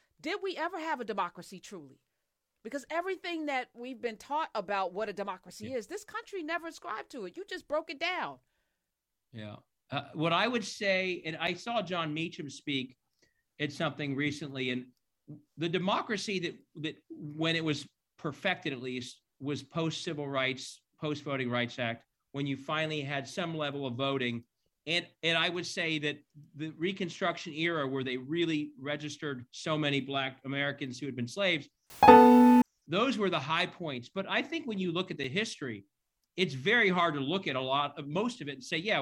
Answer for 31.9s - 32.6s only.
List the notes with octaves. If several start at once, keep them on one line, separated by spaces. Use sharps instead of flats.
G#5
B3 A4 A5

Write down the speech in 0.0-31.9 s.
Did we ever have a democracy truly? Because everything that we've been taught about what a democracy yeah. is, this country never ascribed to it. You just broke it down. Yeah. Uh, what I would say, and I saw Jon Meacham speak at something recently, and the democracy that that when it was perfected, at least, was post civil rights, post Voting Rights Act, when you finally had some level of voting. And, and I would say that the Reconstruction era, where they really registered so many Black Americans who had been slaves,